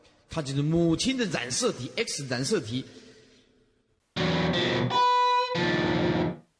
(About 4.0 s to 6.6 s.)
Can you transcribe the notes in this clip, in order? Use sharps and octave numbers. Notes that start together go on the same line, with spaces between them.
E2 F#3
B2 F3
B4
D#2 F3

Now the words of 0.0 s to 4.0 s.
他就是母亲的染色体 X 染色体